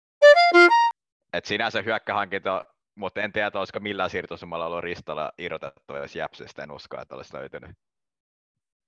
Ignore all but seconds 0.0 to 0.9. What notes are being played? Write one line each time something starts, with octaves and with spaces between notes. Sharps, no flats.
D5
F5
F4
A#5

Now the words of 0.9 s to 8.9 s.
Et sinänsä hyökkähankinta mutta en tiedä, olisiko millään siirtosumalla ollut Ristola irrotettu, jos Jäpsistä en usko, että olisi löytynyt.